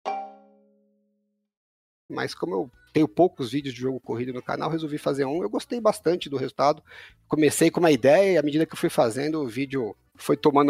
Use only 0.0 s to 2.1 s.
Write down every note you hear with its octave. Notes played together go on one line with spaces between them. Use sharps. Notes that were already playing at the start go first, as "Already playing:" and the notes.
G#3 C#4 G5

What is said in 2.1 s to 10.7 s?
Mas como eu tenho poucos vídeos de jogo corrido no canal, resolvi fazer um. Eu gostei bastante do resultado. Comecei com uma ideia e à medida que eu fui fazendo, o vídeo foi tomando